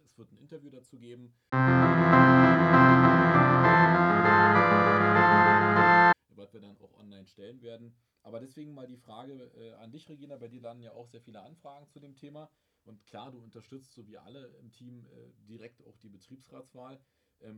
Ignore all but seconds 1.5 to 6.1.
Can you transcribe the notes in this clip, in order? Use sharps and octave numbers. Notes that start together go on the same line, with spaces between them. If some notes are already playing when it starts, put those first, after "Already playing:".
C3
F2
E3
F2
C3 C4 E4
F2
E3
F2
C3 C4 E4
F2
E3 C4
F2
C3 D4
F2
E3 A4 C5
F2
F3
G#2
G#2 A4 C5
F3
F3 B4 D5
G#2
G#2
F3
F3 A4 C5
G#2
G#2
F3
F3 A4 C5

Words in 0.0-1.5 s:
Es wird ein Interview dazu geben,